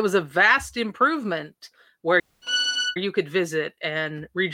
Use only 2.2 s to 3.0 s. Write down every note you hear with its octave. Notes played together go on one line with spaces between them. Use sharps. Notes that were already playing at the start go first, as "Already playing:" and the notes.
F#6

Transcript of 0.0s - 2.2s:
was a vast improvement where